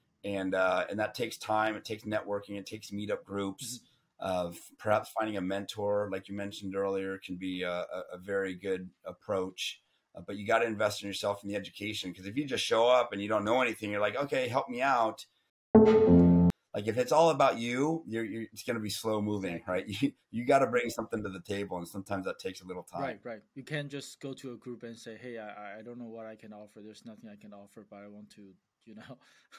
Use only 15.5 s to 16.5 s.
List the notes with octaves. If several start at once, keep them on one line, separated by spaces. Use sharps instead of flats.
A3
F2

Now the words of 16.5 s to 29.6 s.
Like if it's all about you, you're, you're it's going to be slow moving, right? You you got to bring something to the table, and sometimes that takes a little time. Right, right. You can't just go to a group and say, "Hey, I I don't know what I can offer. There's nothing I can offer, but I want to, you know,